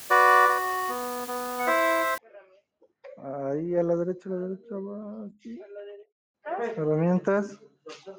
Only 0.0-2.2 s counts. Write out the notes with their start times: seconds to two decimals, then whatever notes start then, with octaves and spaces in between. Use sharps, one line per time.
0.10 F#4 B4 D5
0.49 F#4
0.89 B3
1.28 B3
1.59 F#5
1.67 E4 C5 E5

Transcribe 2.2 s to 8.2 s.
Ahí a la derecha, a la derecha, va aquí. Herramientas.